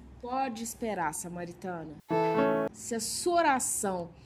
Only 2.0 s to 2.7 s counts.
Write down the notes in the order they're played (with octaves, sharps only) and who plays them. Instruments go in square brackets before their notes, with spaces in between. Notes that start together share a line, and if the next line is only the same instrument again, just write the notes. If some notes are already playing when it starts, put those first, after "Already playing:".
[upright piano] E3 [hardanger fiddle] A4
[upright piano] A3 C#4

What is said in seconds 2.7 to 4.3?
Se a sua oração